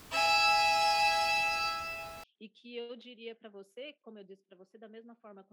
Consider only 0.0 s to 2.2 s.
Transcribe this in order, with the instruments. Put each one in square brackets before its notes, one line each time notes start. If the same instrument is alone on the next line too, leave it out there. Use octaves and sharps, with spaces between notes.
[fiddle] E5 G#5